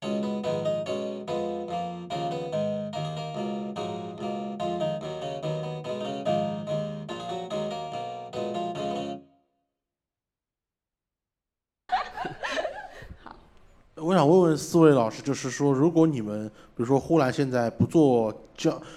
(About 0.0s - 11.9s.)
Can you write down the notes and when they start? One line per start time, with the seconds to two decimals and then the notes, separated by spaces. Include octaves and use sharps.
0.02 C#2 B2 G#3 C#4 C#5
0.23 B3 B4
0.44 A#1 G#2 D#3 G#3 B3 B4
0.65 D#4 D#5
0.86 B1 B2 G#3 C#4 C#5
1.28 F2 F3 G#3 B3 B4
1.68 F2 F3 A#3
2.10 D#2 C#3 F3 A#3 A#4
2.31 B3 B4
2.53 G#2 D#3 G#3
2.93 D#2 D#3 A#3 A#4
3.05 G#4
3.17 A#3 A#4
3.35 C#2 B2 A#3
3.76 A#1 G#2 F#3 G#3 A#3 G#4
4.18 C#2 B2 A#3
4.60 F2 F3 G#3 F4
4.80 D#3 D#4
5.01 D#2 D#3 F#3
5.22 C#3 C#4
5.43 D#2 D#3 F#3 B3
5.63 B3
5.84 B1 B2 G#3 B3
6.01 D#4
6.05 C#3 C#4
6.26 A#1 G#2 D#3 F3 A#3 D#4
6.67 D#2 D#3 G#3
7.09 A#1 A#2 F3 F4
7.20 G#4
7.29 F#3 F#4
7.51 D#2 D#3 F#3 G#3 G#4
7.71 A#3 A#4
7.92 B1 B2 A#3
8.33 B1 A#2 G#3 B3 B4
8.55 F3 F4
8.75 F2 C#3 F3 G#3 C#4
8.91 B3
8.96 C#3 C#4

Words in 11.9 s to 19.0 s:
我想问问四位老师，就是说，如果你们比如说呼兰现在不做教